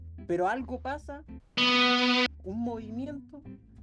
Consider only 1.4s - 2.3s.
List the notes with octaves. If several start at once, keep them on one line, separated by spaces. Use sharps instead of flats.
B3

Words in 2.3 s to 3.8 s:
un movimiento,